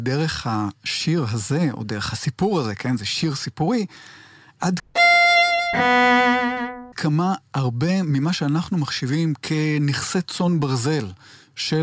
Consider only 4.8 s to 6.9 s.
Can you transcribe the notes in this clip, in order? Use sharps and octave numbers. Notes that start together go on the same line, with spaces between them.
F5
B3